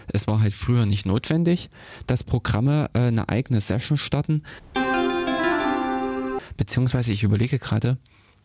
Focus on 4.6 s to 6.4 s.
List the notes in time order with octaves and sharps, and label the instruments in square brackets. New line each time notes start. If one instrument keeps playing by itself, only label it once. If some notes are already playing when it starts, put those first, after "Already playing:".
[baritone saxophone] C4 [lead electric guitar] G4
[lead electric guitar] F4
F4
[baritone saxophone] C4 [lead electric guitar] E4
[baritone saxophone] E4 [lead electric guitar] F4
[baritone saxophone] D4
[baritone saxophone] C4 [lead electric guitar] G4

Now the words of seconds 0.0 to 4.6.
Es war halt früher nicht notwendig, dass Programme äh, eine eigene Session starten,